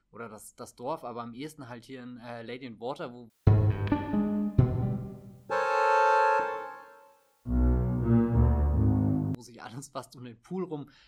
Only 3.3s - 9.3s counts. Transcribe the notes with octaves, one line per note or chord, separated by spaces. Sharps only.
G#2
G2
D4
G#3
B2
G3
A4 A#4 C5 C#5 G#5 A5
B1
A#2
D2
G#1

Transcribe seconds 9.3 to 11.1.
wo sich alles fast um den Pool rum